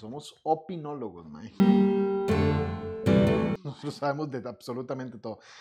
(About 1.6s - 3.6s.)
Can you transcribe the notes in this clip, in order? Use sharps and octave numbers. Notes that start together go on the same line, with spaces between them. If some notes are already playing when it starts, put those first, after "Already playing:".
Already playing: G3 A#3
F2 D3 A3
D2 C3 E3 G3
A3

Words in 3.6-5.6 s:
Nosotros sabemos de absolutamente todo.